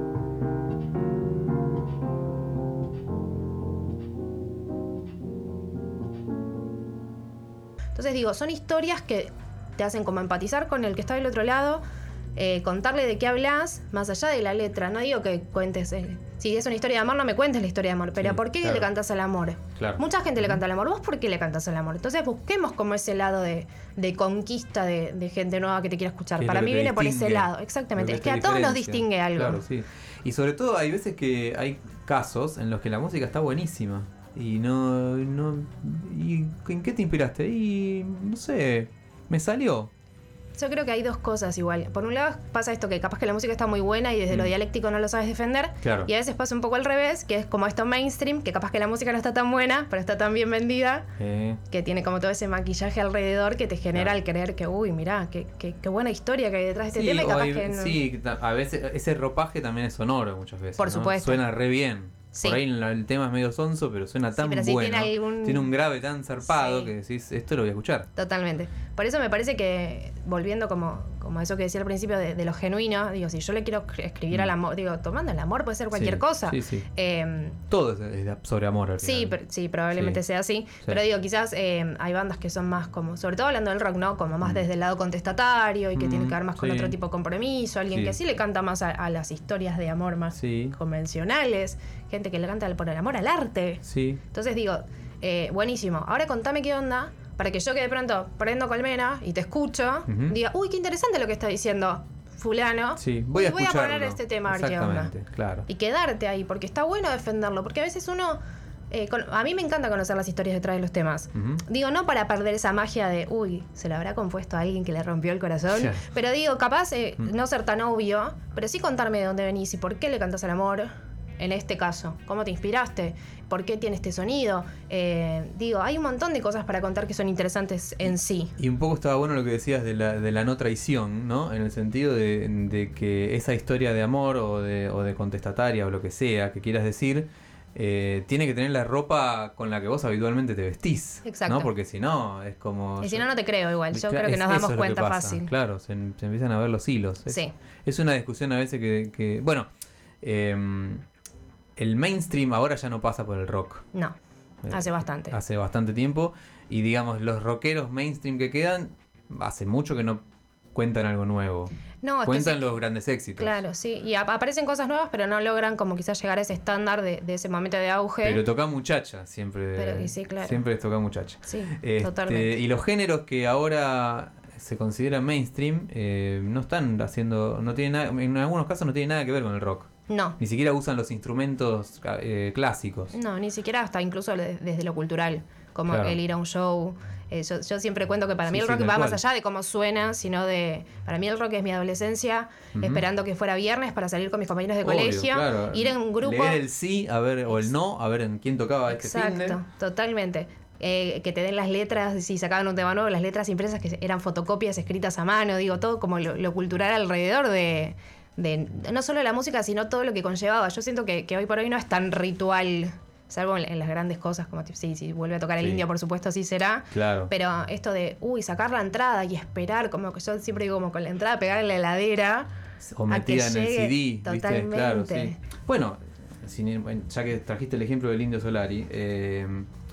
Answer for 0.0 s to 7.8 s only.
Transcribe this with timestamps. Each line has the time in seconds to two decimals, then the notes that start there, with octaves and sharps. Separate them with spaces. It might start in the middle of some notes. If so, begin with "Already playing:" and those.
Already playing: C2 C3 D#3
0.15 C2
0.41 C3 D#3
0.69 D#2
0.94 C#3 F#3 A#3 F4
1.21 D#2
1.48 C#3 F#3 A#3 F4
1.75 C#2
2.02 C3 F3 C4
2.28 C#2
2.54 C3 F3 C4
2.81 F1
3.08 F2 D#3 A3
3.34 F1
3.61 F2 D#3 A3
3.88 A#2
4.14 F#3 C4 D#4 F#4
4.41 A#2
4.67 F#3 C4 D#4 F#4
4.94 F2
5.20 C3 F#3 A#3
5.48 F2
5.74 C3 F#3 A#3
6.01 A#2
6.28 A3 C#4
6.54 A#2